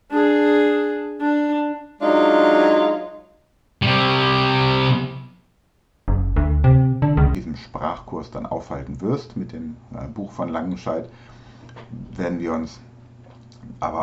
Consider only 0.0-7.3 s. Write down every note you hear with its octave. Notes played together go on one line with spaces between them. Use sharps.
D4 G#4
D4
F#3 G#3 D4 D#4 F4
C3 G3
F#1
D2
C3
D3
C#2